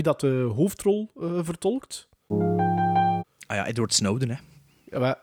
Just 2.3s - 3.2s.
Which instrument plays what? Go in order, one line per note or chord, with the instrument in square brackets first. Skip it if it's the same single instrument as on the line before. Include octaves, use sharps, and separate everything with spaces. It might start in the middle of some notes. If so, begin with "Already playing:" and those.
Already playing: [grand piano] G#2 F3 G#3
F5
G5
G5
G5